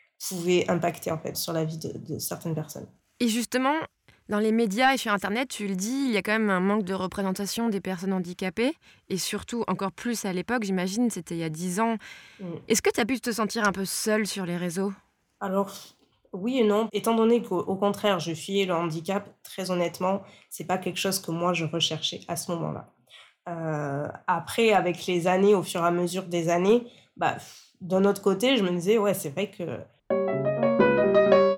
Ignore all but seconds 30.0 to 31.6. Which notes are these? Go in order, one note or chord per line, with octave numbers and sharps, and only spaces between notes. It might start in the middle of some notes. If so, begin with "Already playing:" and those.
G3 C#5
E5
C#3
D#5
A#3
C#5
C#2 B4
D#5
G3
D#5
G3
C#5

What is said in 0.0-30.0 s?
pouvait impacter en fait sur la vie de, certaines personnes. Et justement, dans les médias et sur Internet, tu le dis, il y a quand même un manque de représentation des personnes handicapées, et surtout encore plus à l'époque, j'imagine, c'était il y a dix ans. Mm. Est-ce que tu as pu te sentir un peu seule sur les réseaux? Alors, oui et non. Étant donné qu'au contraire, je fuyais le handicap, très honnêtement, c'est pas quelque chose que moi je recherchais à ce moment-là. Euh, après, avec les années, au fur et à mesure des années, bah, d'un autre côté, je me disais, ouais, c'est vrai que